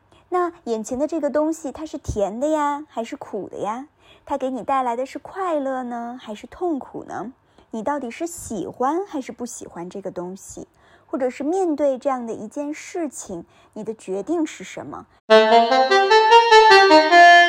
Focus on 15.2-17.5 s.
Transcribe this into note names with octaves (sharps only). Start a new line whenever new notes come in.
A3
A#3
C4
G4
A4
A#4
A4
G4
D#4
F4